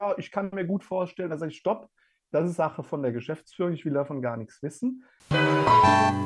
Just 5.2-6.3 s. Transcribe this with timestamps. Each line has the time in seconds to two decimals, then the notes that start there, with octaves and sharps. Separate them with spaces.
5.31 D#2 D3 D#4 B4
5.67 A#2 G#3 B5
5.83 G2 B2 A3 D4 G5 A5